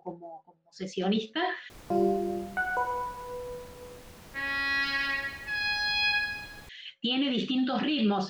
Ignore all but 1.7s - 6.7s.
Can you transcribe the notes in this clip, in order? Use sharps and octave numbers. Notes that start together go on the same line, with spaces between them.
G3 F4
F#5
B4
C#4
G#5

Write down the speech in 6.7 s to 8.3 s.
tiene distintos ritmos.